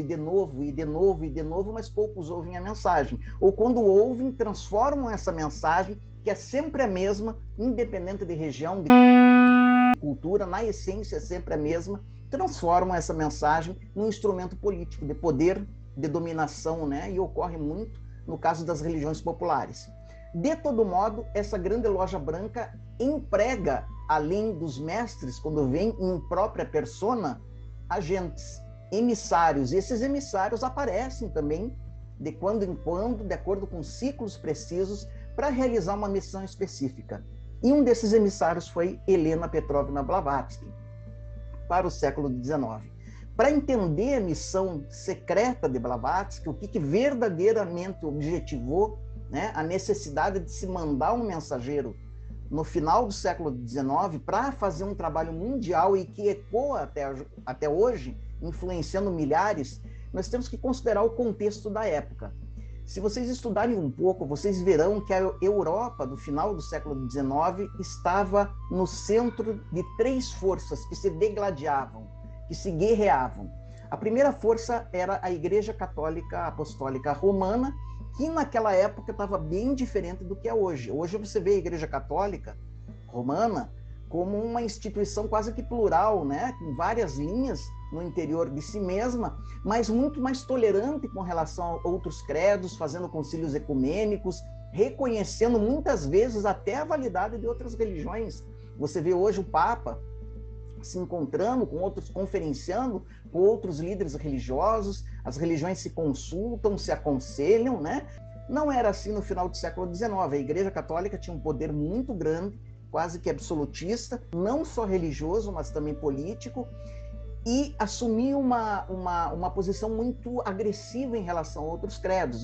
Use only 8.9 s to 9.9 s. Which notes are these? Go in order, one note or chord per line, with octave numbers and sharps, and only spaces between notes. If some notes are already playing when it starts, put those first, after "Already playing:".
Already playing: B3